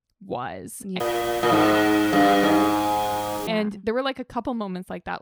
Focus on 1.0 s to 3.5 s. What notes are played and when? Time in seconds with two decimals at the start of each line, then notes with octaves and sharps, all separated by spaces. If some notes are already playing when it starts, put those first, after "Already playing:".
Already playing: A#2
1.43 A#2
1.52 G#2
2.13 G2
2.43 G#2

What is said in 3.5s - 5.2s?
And there were like a couple moments like that.